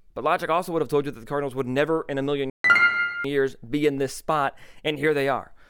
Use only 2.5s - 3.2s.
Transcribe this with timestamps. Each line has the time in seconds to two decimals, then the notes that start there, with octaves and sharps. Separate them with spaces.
2.64 B6
2.70 F6
2.75 C7